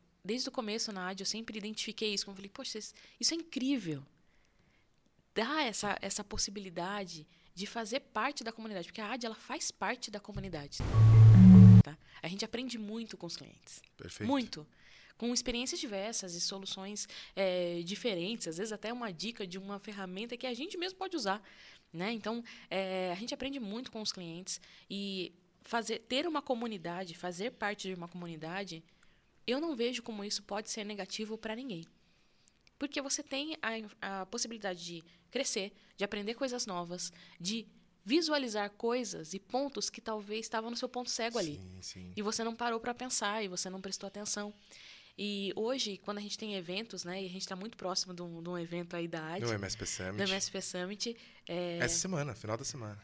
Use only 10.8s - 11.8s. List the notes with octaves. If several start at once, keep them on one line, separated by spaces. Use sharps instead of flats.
A2
A2
F#3
A2